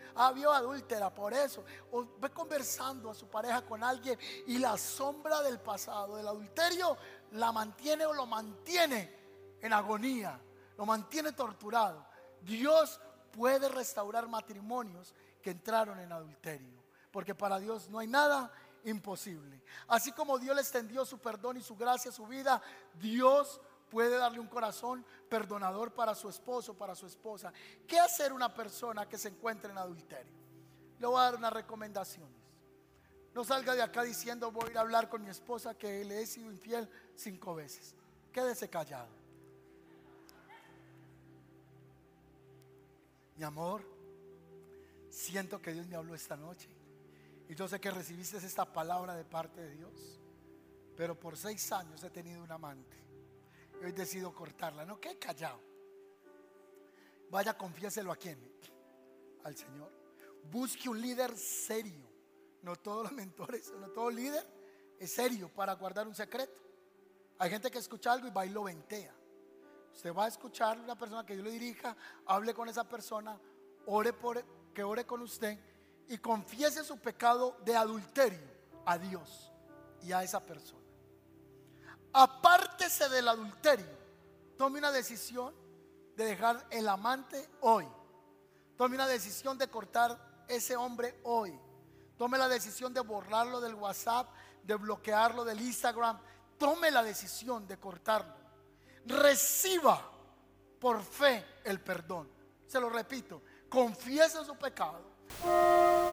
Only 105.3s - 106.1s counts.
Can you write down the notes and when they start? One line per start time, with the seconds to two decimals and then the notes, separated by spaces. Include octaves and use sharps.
105.43 F4 D#5